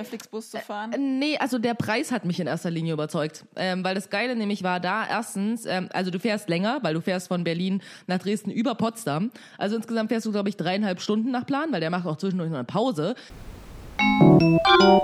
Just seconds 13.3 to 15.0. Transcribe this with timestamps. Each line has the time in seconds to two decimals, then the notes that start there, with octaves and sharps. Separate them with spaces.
13.99 G#3 C4
14.21 D3 E3 F#3
14.40 E3 E5
14.65 F4 F#4 G5 C6 D6
14.80 G3 D5 F#5 A#5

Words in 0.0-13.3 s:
Flixbus zu fahren? Nee, also der Preis hat mich in erster Linie überzeugt. Ähm, weil das Geile nämlich war da, erstens, ähm, also du fährst länger, weil du fährst von Berlin nach Dresden über Potsdam. Also insgesamt fährst du, glaube ich, dreieinhalb Stunden nach Plan, weil der macht auch zwischendurch noch eine Pause.